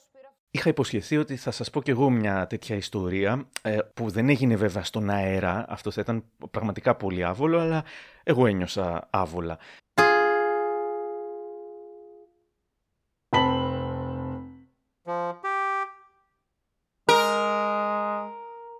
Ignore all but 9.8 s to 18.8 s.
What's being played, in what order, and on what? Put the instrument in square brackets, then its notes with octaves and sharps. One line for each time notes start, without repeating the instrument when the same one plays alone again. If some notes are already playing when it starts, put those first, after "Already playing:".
[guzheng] F4 G#4
[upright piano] F1 C4 A5 B5 B6 F#7
[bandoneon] F3
G4
[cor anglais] G#3 [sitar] A#4